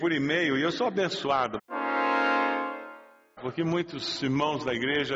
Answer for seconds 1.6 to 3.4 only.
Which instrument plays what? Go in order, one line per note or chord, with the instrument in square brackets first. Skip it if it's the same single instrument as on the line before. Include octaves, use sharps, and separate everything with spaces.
[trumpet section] A#3 C#4 D#4 F4 A4 C5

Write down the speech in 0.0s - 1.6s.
por e-mail e eu sou abençoado